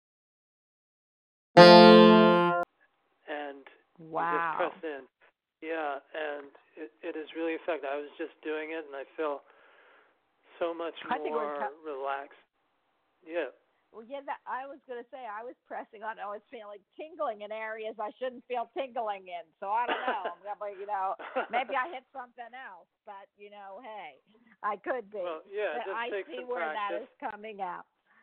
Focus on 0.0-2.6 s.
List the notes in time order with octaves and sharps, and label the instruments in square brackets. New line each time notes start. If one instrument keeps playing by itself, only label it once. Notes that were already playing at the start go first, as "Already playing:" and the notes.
[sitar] F3 [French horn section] A3